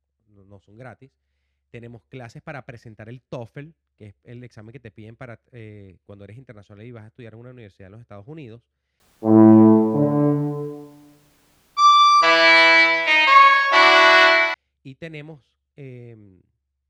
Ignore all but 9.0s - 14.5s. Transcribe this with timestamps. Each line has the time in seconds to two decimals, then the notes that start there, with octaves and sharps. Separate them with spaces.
9.24 A2
9.95 D3
11.78 D6
12.23 E3 E4
13.07 D#4
13.27 C#5
13.73 D4 E4 F#4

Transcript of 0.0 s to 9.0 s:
no, no son gratis. Tenemos clases para presentar el TOEFL, que es el examen que te piden para eh, cuando eres internacional y vas a estudiar en una universidad en los Estados Unidos.